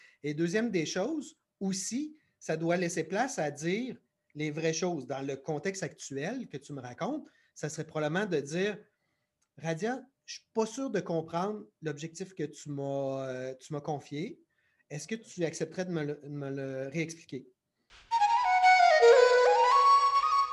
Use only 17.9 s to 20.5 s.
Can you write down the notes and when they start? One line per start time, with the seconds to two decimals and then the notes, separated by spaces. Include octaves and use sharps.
18.12 A#5
18.20 G#5
18.28 A#5
18.37 B5
18.44 F#5
18.62 F#5
18.79 F5
18.91 D#5
19.01 A#4
19.13 C#5
19.16 B4
19.46 G#5
19.56 A#5
19.64 B5
19.72 C#6
20.15 C#6
20.23 D#6
20.32 C#6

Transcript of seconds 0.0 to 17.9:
Et deuxième des choses, aussi, ça doit laisser place à dire les vraies choses. Dans le contexte actuel que tu me racontes, ça serait probablement de dire Radia, je ne suis pas sûr de comprendre l'objectif que tu m'as euh, confié. Est-ce que tu accepterais de me le, réexpliquer?